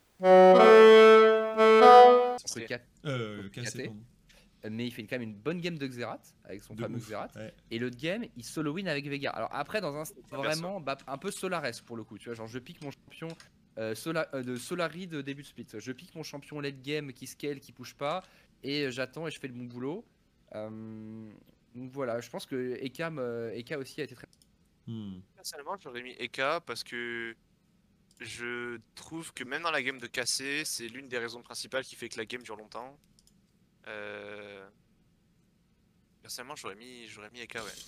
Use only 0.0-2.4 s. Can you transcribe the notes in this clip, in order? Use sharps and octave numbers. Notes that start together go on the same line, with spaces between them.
F#3
B3
A3
A3
B3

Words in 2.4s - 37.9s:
contre Euh, Contre KT. mais il fait quand même une bonne game de Xerath avec son De fameux ouf, Xerath. ouais. Et l'autre game, il solo win avec Vega. Alors après, dans un style vraiment bah, un peu Solares pour le coup, tu vois, genre je pique mon champion euh, Sola- euh, de Solari de début de split. Je pique mon champion late game qui scale, qui push pas, et j'attends et je fais le bon boulot. Euh, donc voilà, je pense que Eka aussi a été très. Hmm. Personnellement, j'aurais mis Eka parce que je trouve que même dans la game de cassé, c'est l'une des raisons principales qui fait que la game dure longtemps. Euh... Personnellement, j'aurais mis, j'aurais mis Eka, ouais.